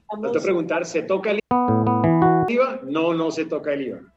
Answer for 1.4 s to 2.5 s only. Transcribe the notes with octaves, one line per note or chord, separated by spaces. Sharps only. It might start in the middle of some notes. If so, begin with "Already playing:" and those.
B3
A2
B3
E3
F#4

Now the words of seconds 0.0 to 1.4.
Vamos... Te preguntar, ¿se toca el